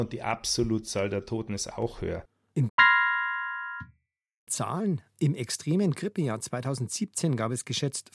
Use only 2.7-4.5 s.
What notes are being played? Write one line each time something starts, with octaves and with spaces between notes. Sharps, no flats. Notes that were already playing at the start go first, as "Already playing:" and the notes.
B5 C6 F6 G#6 A#6 C7